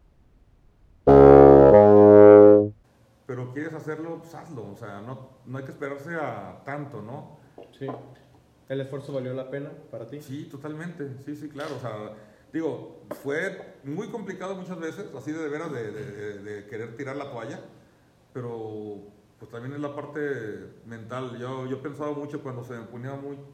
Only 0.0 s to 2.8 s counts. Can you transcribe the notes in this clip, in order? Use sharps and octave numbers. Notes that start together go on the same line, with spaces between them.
C#2
G#2